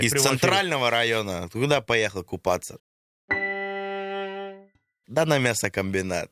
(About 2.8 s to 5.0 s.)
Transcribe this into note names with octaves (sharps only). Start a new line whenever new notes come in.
G3 B6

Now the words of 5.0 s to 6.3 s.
Да на мясокомбинат.